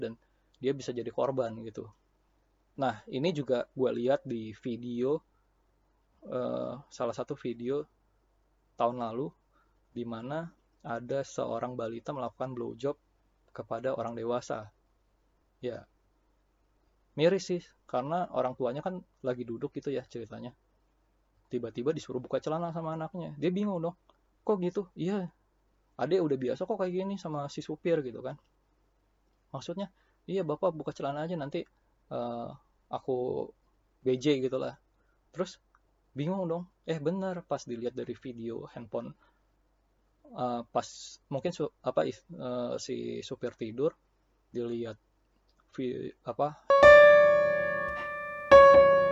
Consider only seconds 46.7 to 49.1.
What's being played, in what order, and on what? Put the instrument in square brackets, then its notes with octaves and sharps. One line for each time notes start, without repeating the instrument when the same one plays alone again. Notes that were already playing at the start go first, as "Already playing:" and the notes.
Already playing: [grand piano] C#5
D5
C#5
C#5